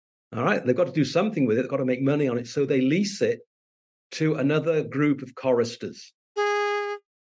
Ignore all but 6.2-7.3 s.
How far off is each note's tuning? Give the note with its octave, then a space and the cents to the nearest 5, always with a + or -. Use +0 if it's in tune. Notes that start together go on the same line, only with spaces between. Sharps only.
G#4 -15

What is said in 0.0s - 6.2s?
All right, they've got to do something with it. They've got to make money on it, so they lease it to another group of choristers.